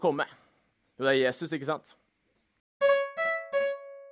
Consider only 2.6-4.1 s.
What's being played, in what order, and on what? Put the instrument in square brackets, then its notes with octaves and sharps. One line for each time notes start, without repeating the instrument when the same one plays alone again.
[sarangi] C#5
E5
C#5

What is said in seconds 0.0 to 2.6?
komme? Jo, det er Jesus, ikke sant?